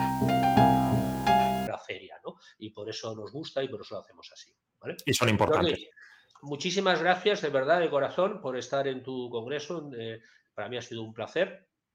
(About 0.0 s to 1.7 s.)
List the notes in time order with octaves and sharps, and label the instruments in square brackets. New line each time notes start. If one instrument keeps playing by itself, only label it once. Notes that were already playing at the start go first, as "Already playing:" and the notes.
Already playing: [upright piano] C2 [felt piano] G5 A#5
[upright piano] C2
[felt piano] F5
G5
[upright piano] C2 [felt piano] F5 G#5
[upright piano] C2
[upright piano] G3 [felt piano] F5 G#5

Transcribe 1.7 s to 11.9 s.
la feria, ¿no? Y por eso nos gusta y por eso lo hacemos así. ¿vale? Y son importantes. muchísimas gracias de verdad, de corazón, por estar en tu congreso. Eh, para mí ha sido un placer